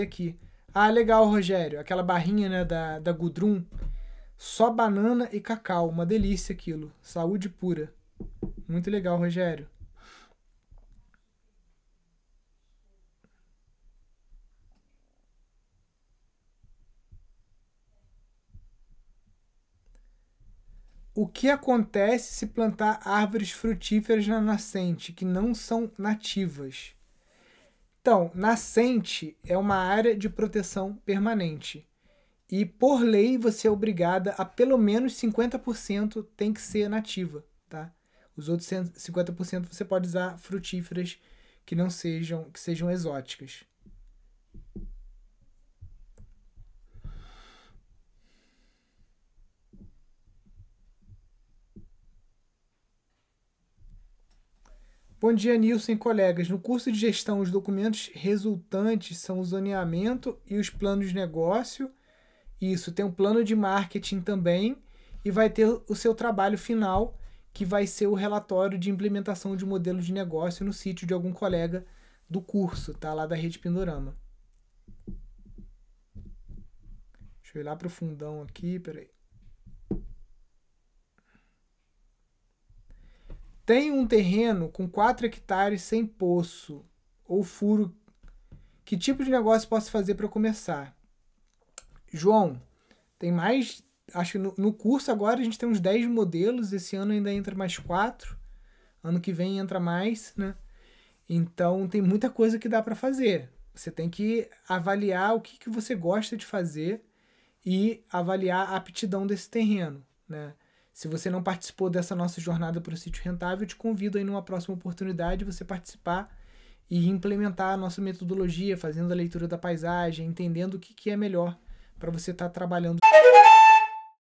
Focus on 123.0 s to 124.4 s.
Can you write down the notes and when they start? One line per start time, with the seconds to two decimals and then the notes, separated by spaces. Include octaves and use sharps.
123.03 A5
123.13 D#5
123.23 B4
123.33 G#5
123.44 A5